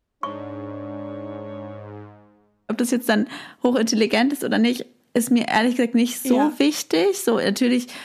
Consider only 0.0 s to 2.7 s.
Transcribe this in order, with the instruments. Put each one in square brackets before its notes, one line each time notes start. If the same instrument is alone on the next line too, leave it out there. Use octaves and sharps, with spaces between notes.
[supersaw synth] G#2 [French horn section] D4 [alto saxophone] C#5 [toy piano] C#6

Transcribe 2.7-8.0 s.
Ob das jetzt dann hochintelligent ist oder nicht, ist mir ehrlich gesagt nicht so Ja. wichtig. So natürlich